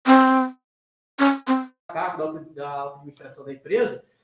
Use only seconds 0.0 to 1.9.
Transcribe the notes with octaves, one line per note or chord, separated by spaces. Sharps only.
C4
C#4
C4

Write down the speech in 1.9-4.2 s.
cargo da, da administração da empresa,